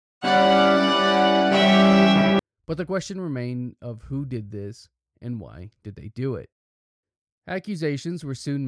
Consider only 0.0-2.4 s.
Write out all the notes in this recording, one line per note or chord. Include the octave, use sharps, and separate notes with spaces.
G3 C#4 E4 B4 D5 F#5
G3 C#4 E4 B4
E3 G3 C#4 G4 C#5 E5 G5
E3 G3 C#4 G4 C#5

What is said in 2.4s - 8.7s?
But the question remained of who did this and why did they do it? Accusations were soon